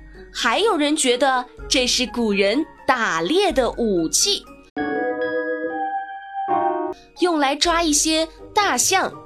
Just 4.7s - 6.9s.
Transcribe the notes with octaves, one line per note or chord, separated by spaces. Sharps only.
C#4 D4 A4 F#5 G#6
D#4 B4
G#6
G5
D#4 F4 F#4